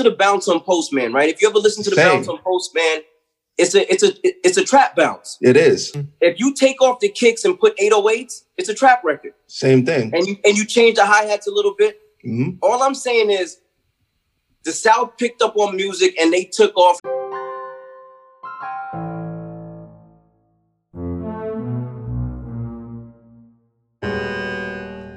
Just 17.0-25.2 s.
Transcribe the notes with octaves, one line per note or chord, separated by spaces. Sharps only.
G4 C5 G5
A#5 C6 F#6 A6
C6 E6 F6
G5 G#5 A#5 C#6 F6
A1
F2
A3
B2
B1
A#2
D#1 B2 G#3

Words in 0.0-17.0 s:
the bounce on Postman, right? If you ever listen to the Same. bounce on Postman, it's a it's a it's a trap bounce. It is. If you take off the kicks and put 808s, it's a trap record. Same thing. And you and you change the hi-hats a little bit. Mhm. All I'm saying is the South picked up on music and they took off